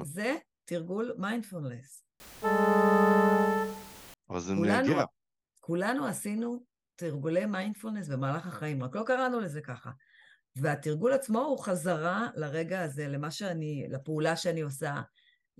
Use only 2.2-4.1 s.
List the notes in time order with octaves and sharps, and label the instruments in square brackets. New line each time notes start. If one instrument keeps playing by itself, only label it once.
[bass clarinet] G3 [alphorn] G#3 [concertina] A4